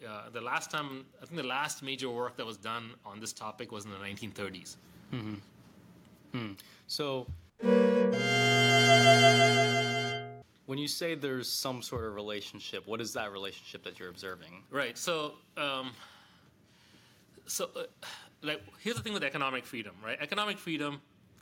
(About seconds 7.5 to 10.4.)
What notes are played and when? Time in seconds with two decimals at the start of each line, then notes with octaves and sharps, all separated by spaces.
7.62 G3 A#3 B4 C#5
8.15 B2 G#4 F5 G6